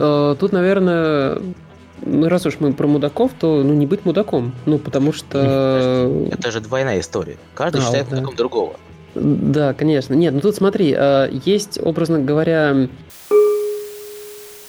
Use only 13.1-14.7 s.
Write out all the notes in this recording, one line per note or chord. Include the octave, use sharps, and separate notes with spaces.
G#4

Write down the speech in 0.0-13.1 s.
Э, тут, наверное, ну, раз уж мы про мудаков, то ну не быть мудаком. Ну, потому что... Это же двойная история. Каждый а, считает да. мудаком другого. Да, конечно. Нет, ну тут смотри, есть, образно говоря,